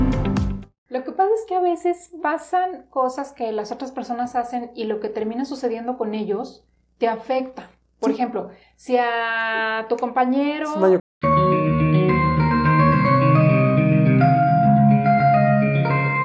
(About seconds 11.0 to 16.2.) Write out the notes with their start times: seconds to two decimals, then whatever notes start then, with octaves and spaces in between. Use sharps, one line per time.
11.23 D#2 C#5
11.37 F#3
11.52 D#3
11.67 D#2
11.80 D#3
11.94 F#3
12.09 D#2 C5
12.23 D#2
12.37 D#2 A#4
12.51 D#2 C5
12.65 D#3 C5
12.79 D#2 C#5
12.92 C2 C5
13.05 C3 C#5
13.21 D#3
13.35 C2 D#5
13.49 C3
13.64 C2
13.77 D#3
13.92 C2
14.06 C3
14.20 D#3 F5
14.35 D#3
14.49 C2
14.63 C#2
14.77 C#2
14.91 C#3
15.06 C#2 F5
15.20 C#3 F5
15.33 C#2 D#5
15.47 C#2
15.62 C#3
15.75 F3
15.85 A#4
15.89 C#3 C5